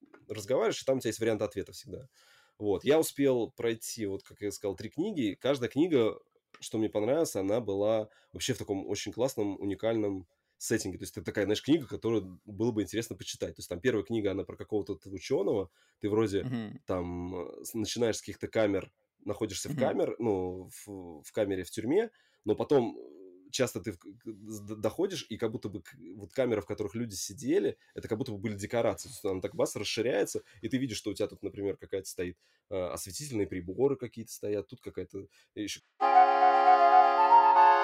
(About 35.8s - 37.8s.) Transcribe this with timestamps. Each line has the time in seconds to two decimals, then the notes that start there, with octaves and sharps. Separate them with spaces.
36.01 C#4 F4 G#4 G5
36.14 F#5
36.26 G5
36.40 F#5
36.52 G5
36.64 F#5
36.78 F5
36.90 F#5
37.03 G5
37.17 A5
37.29 A#5
37.42 A5
37.54 F4 G#4 C#5 F#5 A5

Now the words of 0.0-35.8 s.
разговариваешь, и там у тебя есть вариант ответа всегда. Вот, я успел пройти, вот, как я сказал, три книги, каждая книга, что мне понравилось, она была вообще в таком очень классном, уникальном сеттинге. То есть это такая, знаешь, книга, которую было бы интересно почитать. То есть там первая книга, она про какого-то ученого, ты вроде uh-huh. там э, начинаешь с каких-то камер находишься mm-hmm. в камере, ну, в, в камере в тюрьме, но потом э, часто ты доходишь, и как будто бы вот камеры, в которых люди сидели, это как будто бы были декорации. То есть она так бас расширяется, и ты видишь, что у тебя тут, например, какая-то стоит э, осветительные приборы какие-то стоят, тут какая-то еще...